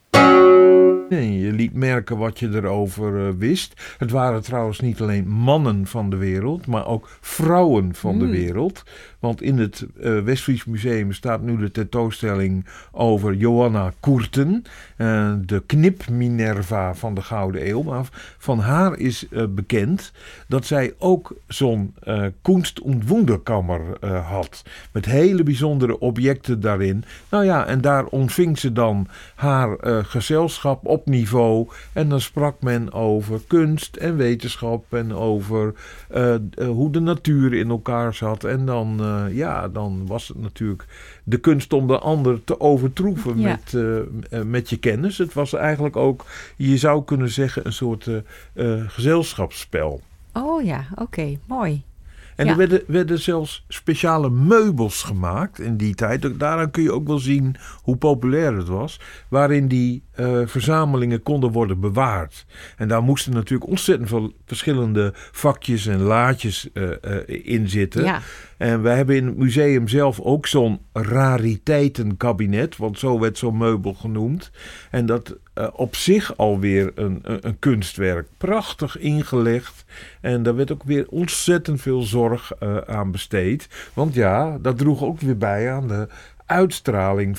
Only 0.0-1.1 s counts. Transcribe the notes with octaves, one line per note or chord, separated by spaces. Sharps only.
F#3 C#4 F#4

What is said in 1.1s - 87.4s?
en je liet merken wat je erover wist. Het waren trouwens niet alleen mannen van de wereld, maar ook vrouwen van de mm. wereld. Want in het uh, Westfries Museum staat nu de tentoonstelling over Johanna Koerten, uh, de knip-Minerva van de Gouden Eeuw. Maar van haar is uh, bekend dat zij ook zo'n uh, Kunst- had. Met hele bijzondere objecten daarin. Nou ja, en daar ontving ze dan haar gezelschap op niveau. En dan sprak men over kunst en wetenschap en over hoe de natuur in elkaar zat. En dan ja, dan was het natuurlijk de kunst om de ander te overtroeven met, met je kennis. Het was eigenlijk ook, je zou kunnen zeggen, een soort gezelschapsspel. Oh ja, oké, mooi. En er werden, werden zelfs speciale meubels gemaakt in die tijd. Daaraan kun je ook wel zien hoe populair het was. Waarin die uh, verzamelingen konden worden bewaard. En daar moesten natuurlijk ontzettend veel verschillende vakjes en laadjes uh, uh, in zitten. Ja. En wij hebben in het museum zelf ook zo'n rariteitenkabinet, want zo werd zo'n meubel genoemd. En dat op zich alweer een, een, een, kunstwerk. Prachtig ingelegd. En daar werd ook weer ontzettend veel zorg aan besteed. Want ja, dat droeg ook weer bij aan de uitstraling